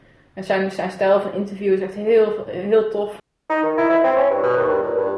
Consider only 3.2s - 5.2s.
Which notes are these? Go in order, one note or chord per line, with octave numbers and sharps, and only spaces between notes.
D#4
D#3
E4
E4
C4
C#4
G2
B2
D#2
G2
A#2
G2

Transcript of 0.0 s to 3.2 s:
En zijn, zijn stijl van interview is echt heel, heel tof.